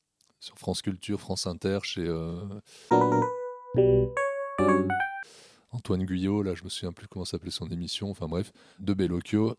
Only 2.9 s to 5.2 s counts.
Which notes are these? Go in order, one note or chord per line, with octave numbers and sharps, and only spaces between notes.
A#2 F#3 B3 D4 A#4
B4
A#4
B4
B1 B2 G3
C#5
G2 F#3 C#4 D5
C#5
F#5
G5